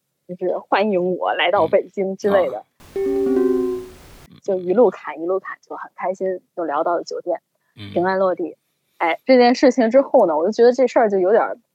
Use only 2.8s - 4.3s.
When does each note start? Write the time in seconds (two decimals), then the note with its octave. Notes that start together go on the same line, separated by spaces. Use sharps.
2.96 G4
3.06 C#4
3.16 G4
3.26 C4
3.36 F#4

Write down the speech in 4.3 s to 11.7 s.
就一路侃一路侃，就很开心，就聊到了酒店，平安落地。哎，这件事情之后呢，我就觉得这事儿就有点，